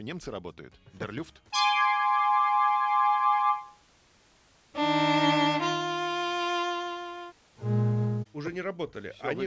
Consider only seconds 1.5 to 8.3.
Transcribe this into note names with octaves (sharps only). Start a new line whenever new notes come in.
G#5 C6 D6
D#3 D4
F4
A#2 G#3